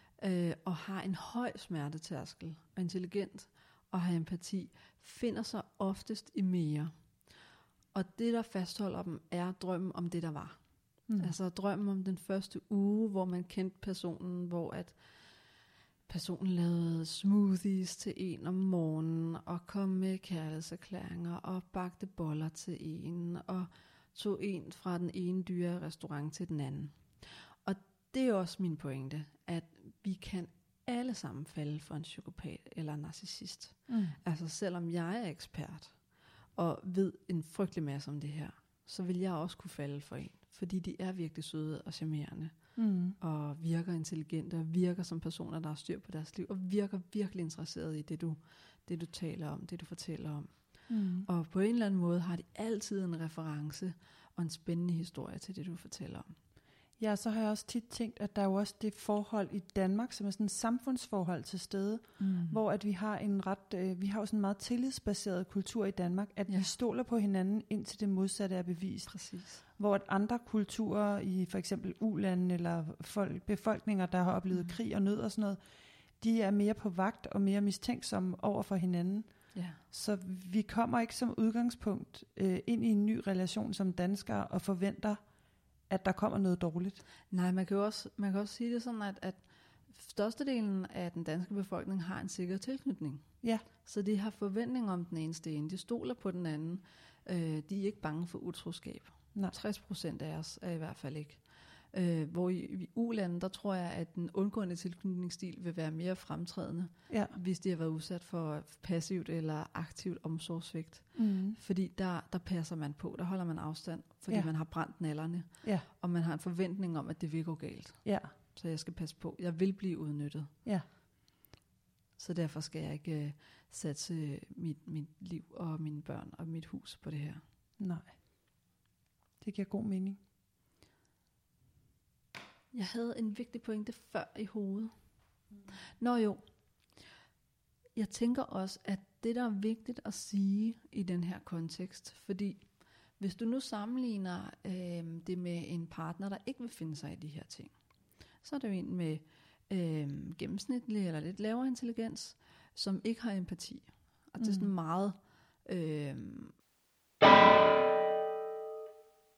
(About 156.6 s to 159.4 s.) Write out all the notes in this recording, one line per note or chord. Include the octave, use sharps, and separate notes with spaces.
A4 D5 D#5 G5 G#5 B5